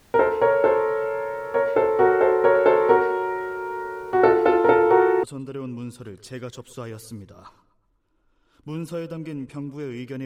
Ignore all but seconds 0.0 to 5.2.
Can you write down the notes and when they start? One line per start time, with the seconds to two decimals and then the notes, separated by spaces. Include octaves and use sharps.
0.14 A#4
0.19 A4 C5
0.41 A#4 C#5
0.64 A4 C5
1.54 A#4 C#5
1.76 A4 C5
1.99 F#4 A#4
2.21 A4 C5
2.44 A#4 C#5
2.66 A4 C5
2.89 F#4 A#4
4.13 F#4
4.23 F4 A4
4.45 F4 A4
4.64 A#4
4.69 F4 A4
4.90 F#4 A#4